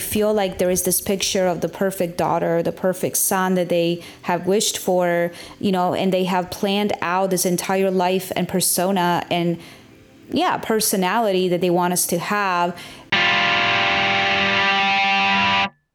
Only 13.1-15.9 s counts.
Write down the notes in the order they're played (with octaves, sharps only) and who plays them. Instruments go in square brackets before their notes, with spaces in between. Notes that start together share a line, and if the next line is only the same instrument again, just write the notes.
[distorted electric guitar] G3 F4